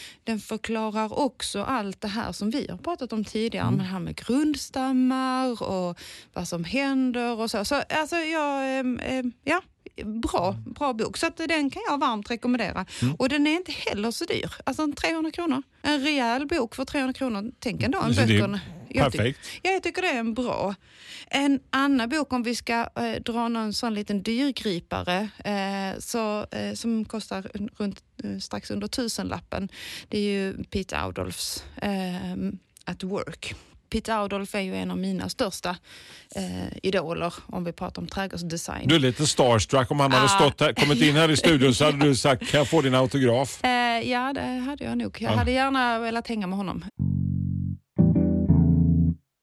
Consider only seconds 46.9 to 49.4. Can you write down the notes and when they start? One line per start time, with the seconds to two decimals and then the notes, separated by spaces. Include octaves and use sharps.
46.99 F#1
47.99 E2 A2 E3 G3
48.15 E2 E3 G3 D4
48.49 E2 C#3 F3 A3